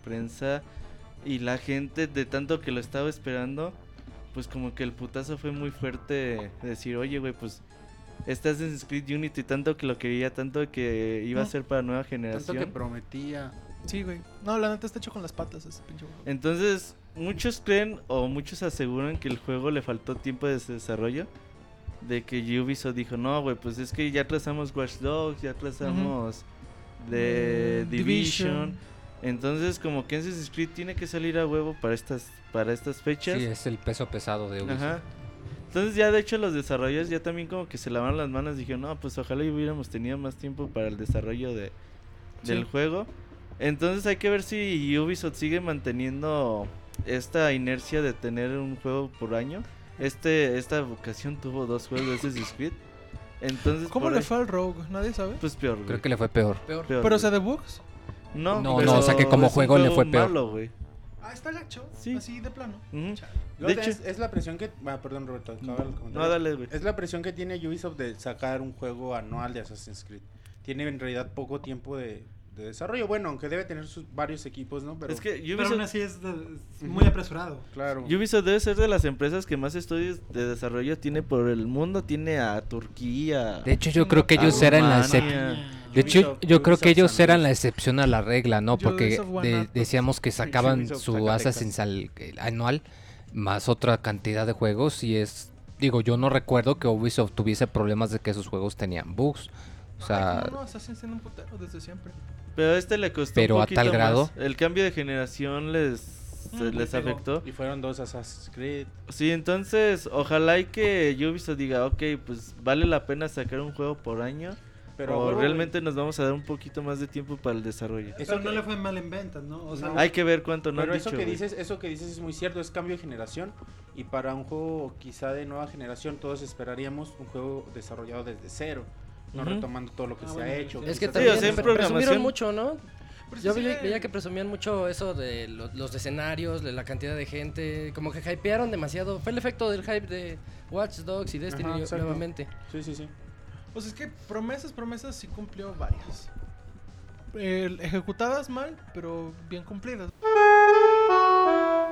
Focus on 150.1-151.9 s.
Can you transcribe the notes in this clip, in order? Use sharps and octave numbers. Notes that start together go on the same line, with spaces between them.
A4
G#4
G#4
A4
F#4
E4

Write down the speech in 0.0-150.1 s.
prensa. Y la gente, de tanto que lo estaba esperando, pues como que el putazo fue muy fuerte. de Decir, oye, güey, pues este Assassin's Creed Unity, tanto que lo quería, tanto que iba a ser para nueva Tanto generación. que prometía. Sí, güey. No, la neta está hecho con las patas ese pinche juego. Entonces, muchos creen o muchos aseguran que el juego le faltó tiempo de desarrollo. De que Ubisoft dijo, no, güey, pues es que ya trazamos Watch Dogs, ya trazamos de de Division. Entonces, como que Assassin's Creed tiene que salir a huevo para estas para estas fechas. Sí, es el peso pesado de Ubisoft. Ajá. Entonces ya de hecho los desarrolladores ya también como que se lavaron las manos y dijeron, no, pues ojalá hubiéramos tenido más tiempo para el desarrollo de, del Sí. juego. Entonces hay que ver si Ubisoft sigue manteniendo esta inercia de tener un juego por año. Este, esta ocasión tuvo dos juegos de Assassin's Creed. Entonces, ¿Cómo le ahí- fue al Rogue? ¿Nadie sabe? Pues peor, güey. Creo que le fue peor. Peor. Peor, Pero, o sea, de bugs. No, No, pero no, o sea que como juego le fue peor. malo, güey. Ah, está gacho. Sí. Así de plano. De es, hecho, es la presión que. Ah, perdón, Roberto. acaba el comentario. no, dale, güey. Es la presión que tiene Ubisoft de sacar un juego anual de Assassin's Creed. Tiene en realidad poco tiempo de, de desarrollo. Bueno, aunque debe tener sus varios equipos, ¿no? Pero, Es que Pero aún Ubisoft, así es, de- es muy apresurado. claro. Ubisoft debe ser de las empresas que más estudios de desarrollo tiene por el mundo. Tiene a Turquía. De hecho, yo creo que ellos eran la excepción. De hecho, Ubisoft- yo creo que ellos eran la excepción a la regla, ¿no? Porque de- decíamos que sacaban Ubisoft su. Assassin's al- el anual más otra cantidad de juegos y es digo, yo no recuerdo que Ubisoft tuviese problemas de que esos juegos tenían bugs. O sea, Ay, no, no, Assassin's tiene un putero desde siempre. Pero a este le costó Pero un a poquito tal grado. más. El cambio de generación les, se- Mm, les pegó. afectó. Y fueron dos Assassin's Creed. Sí, entonces ojalá y que Ubisoft diga, ok, pues vale la pena sacar un juego por año. Pero o realmente nos vamos a dar un poquito más de tiempo para el desarrollo. Eso no le fue mal en ventas, ¿no? O sea, No. Hay que ver cuánto no Pero han eso dicho, que güey. dices, eso que dices es muy cierto, es cambio de generación y para un juego quizá de nueva generación todos esperaríamos un juego desarrollado desde cero, no retomando todo lo que Ah, se bueno, ha hecho. Es que también pre- presumieron mucho, ¿no? Yo veía que presumían mucho eso de lo- los escenarios, de la cantidad de gente, como que hypearon demasiado. Fue el efecto del hype de Watch Dogs y Destiny Ajá, nuevamente. Sí, sí, sí. Pues es que promesas, promesas sí cumplió varias. Eh, ejecutadas mal, pero bien cumplidas.